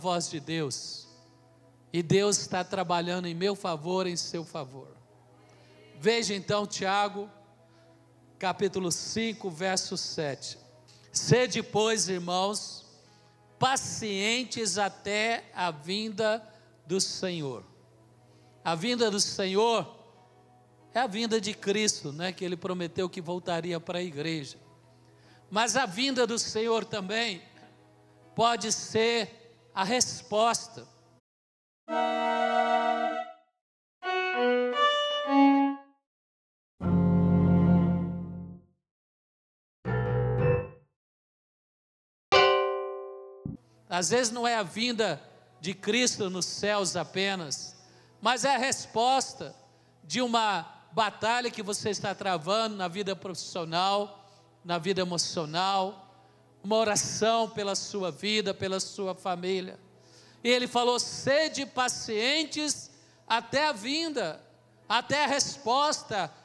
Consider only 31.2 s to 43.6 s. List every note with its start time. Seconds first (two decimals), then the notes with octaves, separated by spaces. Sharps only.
31.90 A#3 D#4 E5 F#5
34.03 F#4
34.35 B3
34.74 D5
35.25 C#4
36.81 F#1 F3
39.85 B1 G3 A4 F5
40.05 B1
40.38 G1 D2 C4 E7
42.32 G4 C5 D5 F#5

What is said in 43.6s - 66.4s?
Às vezes não é a vinda de Cristo nos céus apenas, mas é a resposta de uma batalha que você está travando na vida profissional, na vida emocional, uma oração pela sua vida, pela sua família. E ele falou: sede pacientes até a vinda, até a resposta,